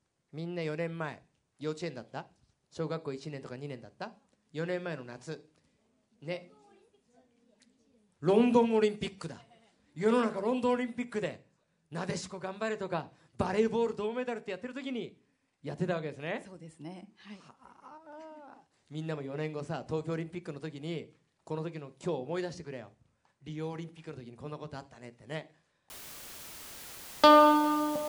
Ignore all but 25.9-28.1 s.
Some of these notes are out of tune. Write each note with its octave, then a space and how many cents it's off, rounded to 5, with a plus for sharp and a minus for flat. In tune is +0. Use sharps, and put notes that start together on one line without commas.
D4 +35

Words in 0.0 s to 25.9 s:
みんな4年前。幼稚園だった？小学校1年とか2年だった？4年前の夏。ね。ロンドンオリンピックだ。世の中ロンドンオリンピックでなでしこ頑張れとかバレーボール銅メダルってやってる時にやってたわけですねそうですね。はい。みんなも4年後さ東京オリンピックの時に この時の今日思い出してくれよリオオリンピックの時にこんなことあったねってね